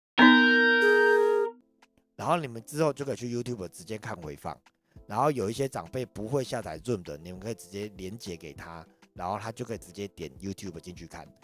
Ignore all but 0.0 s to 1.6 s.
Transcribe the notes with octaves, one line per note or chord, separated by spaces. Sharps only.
B3 D#4 A#4 G6
G#4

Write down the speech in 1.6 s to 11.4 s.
然后你们之后就可以去 YouTube 直接看回放，然后有一些长辈不会下载 Zoom 的，你们可以直接连接给他，然后他就可以直接点 YouTube 进去看，